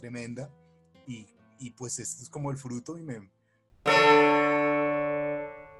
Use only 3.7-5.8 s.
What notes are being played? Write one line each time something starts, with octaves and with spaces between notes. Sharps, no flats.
D3 A4 C#5